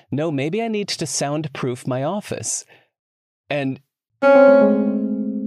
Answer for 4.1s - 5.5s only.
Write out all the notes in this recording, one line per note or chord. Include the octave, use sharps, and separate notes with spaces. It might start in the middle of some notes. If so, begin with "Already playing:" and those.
C4 C#4
C4
A3
G#3